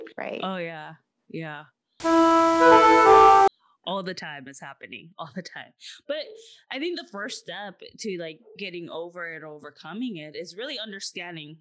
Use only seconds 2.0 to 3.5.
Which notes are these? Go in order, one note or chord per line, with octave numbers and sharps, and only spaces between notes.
E4
B4
A4
G4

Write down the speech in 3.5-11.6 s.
All the time is happening. All the time. But i think the first step to like getting over it overcoming it is really understanding